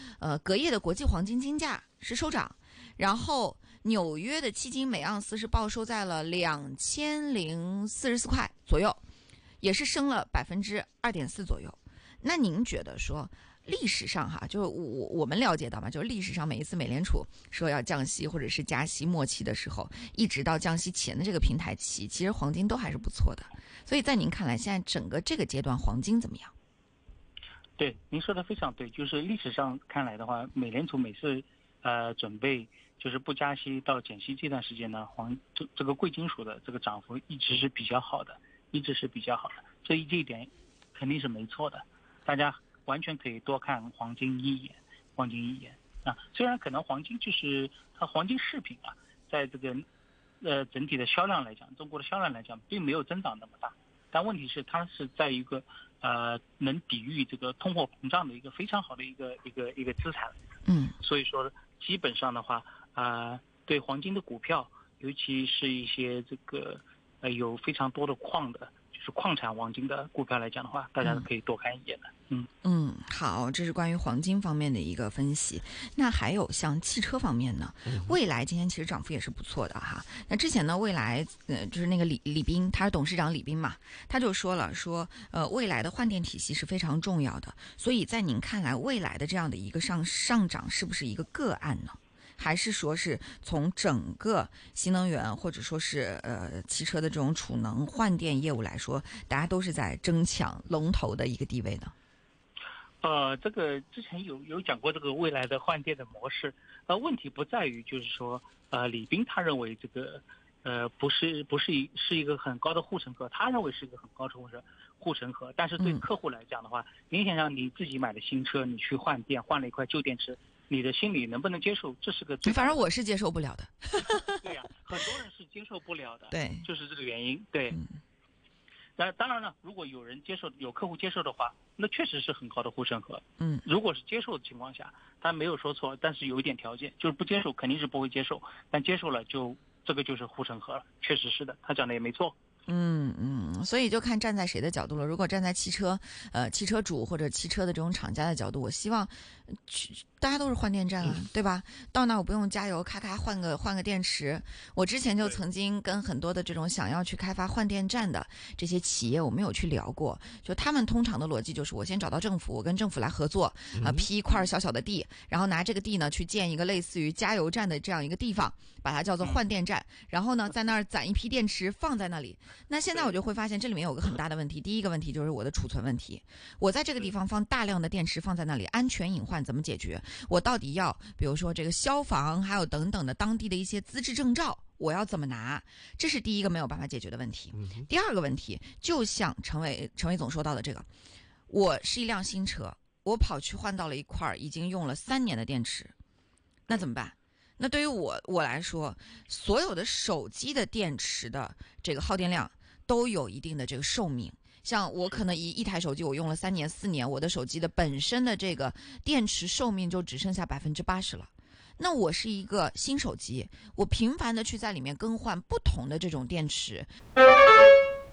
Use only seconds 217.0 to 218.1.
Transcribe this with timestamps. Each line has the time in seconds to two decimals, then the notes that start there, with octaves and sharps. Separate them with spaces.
217.17 C4
217.27 D5
217.37 C#5
217.47 A4
217.57 C#5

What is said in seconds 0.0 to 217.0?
呃，隔夜的国际黄金金价是收涨，然后纽约的期金每盎司是报收在了两千零四十四块左右，也是升了百分之二点四左右。那您觉得说？历史上哈，就是我我们了解到嘛，就是历史上每一次美联储说要降息或者是加息末期的时候，一直到降息前的这个平台期，其实黄金都还是不错的。所以在您看来，现在整个这个阶段黄金怎么样？对，您说的非常对，就是历史上看来的话，美联储每次呃准备就是不加息到减息这段时间呢，黄这这个贵金属的这个涨幅一直是比较好的，一直是比较好的，所以这一点肯定是没错的，大家。完全可以多看黄金一眼，黄金一眼啊！虽然可能黄金就是它黄金饰品啊，在这个呃整体的销量来讲，中国的销量来讲，并没有增长那么大。但问题是，它是在一个呃能抵御这个通货膨胀的一个非常好的一个一个一个资产。嗯。所以说，基本上的话啊，对黄金的股票，尤其是一些这个呃有非常多的矿的。就是矿产黄金的股票来讲的话，大家都可以多看一眼的。嗯嗯，好，这是关于黄金方面的一个分析。那还有像汽车方面呢？未来今天其实涨幅也是不错的哈。那之前呢，未来呃就是那个李李斌，他是董事长李斌嘛，他就说了说呃未来的换电体系是非常重要的。所以在您看来，未来的这样的一个上上涨是不是一个个案呢？还是说是从整个新能源或者说是呃汽车的这种储能换电业务来说，大家都是在争抢龙头的一个地位呢？呃，这个之前有有讲过这个未来的换电的模式，呃，问题不在于就是说，呃，李斌他认为这个呃不是不是一是一个很高的护城河，他认为是一个很高的护城护城河，但是对客户来讲的话，明显上你自己买的新车，你去换电换了一块旧电池。你的心里能不能接受？这是个，反正我是接受不了的。对呀，很多人是接受不了的。对，就是这个原因。对。那当然了，如果有人接受，有客户接受的话，那确实是很高的护城河。嗯。如果是接受的情况下，他没有说错，但是有一点条件，就是不接受肯定是不会接受，但接受了就这个就是护城河了。确实是的，他讲的也没错。嗯嗯，所以就看站在谁的角度了。如果站在汽车，呃，汽车主或者汽车的这种厂家的角度，我希望去。大家都是换电站啊，对吧？到那我不用加油，咔咔换个换个电池。我之前就曾经跟很多的这种想要去开发换电站的这些企业，我们有去聊过。就他们通常的逻辑就是，我先找到政府，我跟政府来合作，啊，批一块小小的地，然后拿这个地呢去建一个类似于加油站的这样一个地方，把它叫做换电站，然后呢 在那儿攒一批电池放在那里。那现在我就会发现这里面有个很大的问题， 第一个问题就是我的储存问题。我在这个地方放大量的电池放在那里，安全隐患怎么解决？我到底要，比如说这个消防，还有等等的当地的一些资质证照，我要怎么拿？这是第一个没有办法解决的问题。第二个问题，就像陈伟陈伟总说到的这个，我是一辆新车，我跑去换到了一块已经用了三年的电池，那怎么办？那对于我我来说，所有的手机的电池的这个耗电量都有一定的这个寿命。像我可能一一台手机我用了三年四年，我的手机的本身的这个电池寿命就只剩下百分之八十了。那我是一个新手机，我频繁的去在里面更换不同的这种电池，